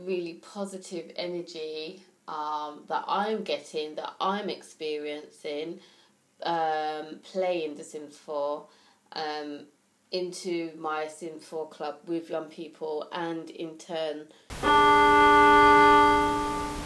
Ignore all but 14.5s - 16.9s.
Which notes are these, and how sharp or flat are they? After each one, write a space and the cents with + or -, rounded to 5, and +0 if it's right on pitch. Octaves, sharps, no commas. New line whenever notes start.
D4 +0 G#4 -15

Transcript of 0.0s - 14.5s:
really positive energy um, that I'm getting, that I'm experiencing um, playing The Sims 4 um, into my Sims 4 club with young people, and in turn,